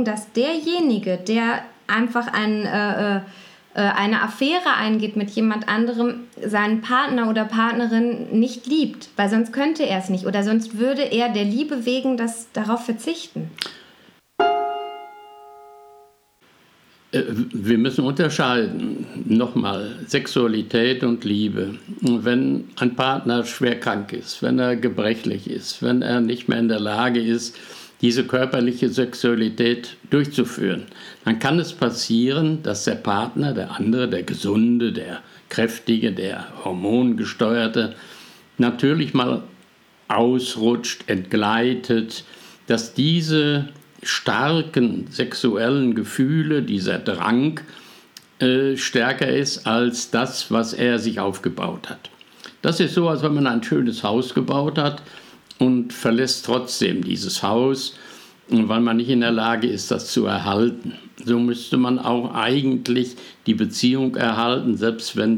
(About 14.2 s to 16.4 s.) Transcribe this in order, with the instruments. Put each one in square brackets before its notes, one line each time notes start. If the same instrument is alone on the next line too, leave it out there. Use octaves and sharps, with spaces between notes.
[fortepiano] G#4 F5 F6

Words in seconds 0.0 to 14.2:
dass derjenige, der einfach ein äh, äh äh, eine Affäre eingeht mit jemand anderem, seinen Partner oder Partnerin nicht liebt, weil sonst könnte er es nicht oder sonst würde er der Liebe wegen das darauf verzichten.